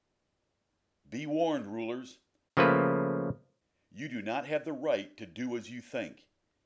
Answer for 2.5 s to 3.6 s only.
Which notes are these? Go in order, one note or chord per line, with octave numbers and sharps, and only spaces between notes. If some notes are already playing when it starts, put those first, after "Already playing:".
C#3 F3 A3 A#3 B4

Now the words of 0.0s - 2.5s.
Be warned, rulers.